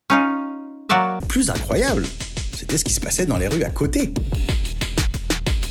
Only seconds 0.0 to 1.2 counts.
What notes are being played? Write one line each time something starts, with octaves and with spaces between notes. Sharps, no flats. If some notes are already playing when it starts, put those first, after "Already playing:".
C#4 D#4 F4
F#3 A#3 F#4 D5 E5